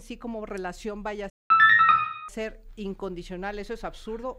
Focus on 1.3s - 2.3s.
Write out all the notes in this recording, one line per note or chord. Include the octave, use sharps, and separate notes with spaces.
E6
A6
A#6
E6
D#6